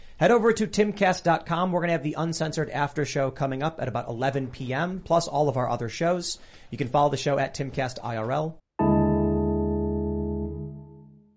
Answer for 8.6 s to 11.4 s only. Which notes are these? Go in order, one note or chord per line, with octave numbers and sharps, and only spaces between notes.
D#2 D3 G#3 E4 G#4 A5